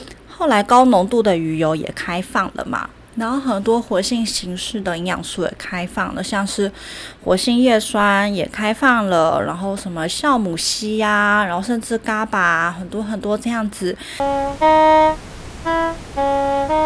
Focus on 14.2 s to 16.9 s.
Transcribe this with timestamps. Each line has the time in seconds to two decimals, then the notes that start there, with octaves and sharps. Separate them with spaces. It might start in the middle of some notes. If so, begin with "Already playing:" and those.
Already playing: C#4
14.62 D#4
15.66 E4
16.17 C#4
16.69 D#4